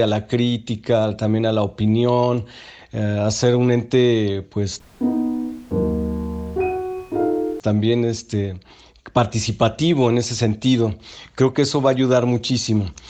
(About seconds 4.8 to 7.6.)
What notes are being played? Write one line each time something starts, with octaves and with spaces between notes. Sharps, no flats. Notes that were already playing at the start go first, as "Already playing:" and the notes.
B3 D#4
D#2 F#3
F#4 F#5 D#7
D#4 F4 G4 A4 F5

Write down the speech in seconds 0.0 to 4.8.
a la crítica, también a la opinión, eh, a ser un ente pues